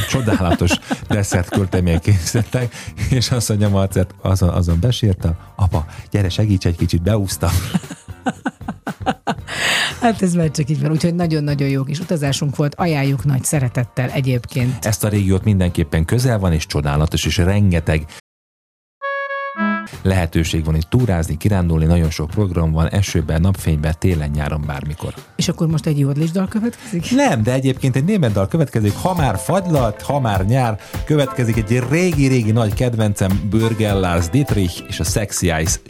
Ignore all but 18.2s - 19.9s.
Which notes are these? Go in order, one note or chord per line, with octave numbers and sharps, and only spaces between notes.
C#5
C#5
G#3 E4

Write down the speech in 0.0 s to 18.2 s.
csodálatos desszert küldtemények készítettek, és azt mondja Marcet, azon, azon besírta, apa, gyere segíts egy kicsit, beúztam. Hát ez már csak így van, úgyhogy nagyon-nagyon jó kis utazásunk volt, ajánljuk nagy szeretettel egyébként. Ezt a régiót mindenképpen közel van, és csodálatos, és rengeteg